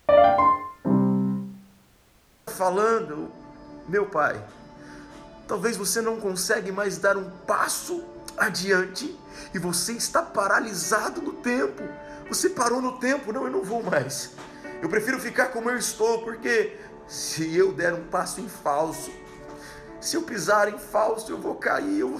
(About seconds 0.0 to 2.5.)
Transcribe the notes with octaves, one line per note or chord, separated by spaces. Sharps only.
D5
F5
G5
C6
C3 G3 C4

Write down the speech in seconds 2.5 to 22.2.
falando, meu Pai. Talvez você não consegue mais dar um passo adiante e você está paralisado no tempo. Você parou no tempo, não, eu não vou mais. Eu prefiro ficar como eu estou, porque se eu der um passo em falso, se eu pisar em falso, eu vou cair, eu vou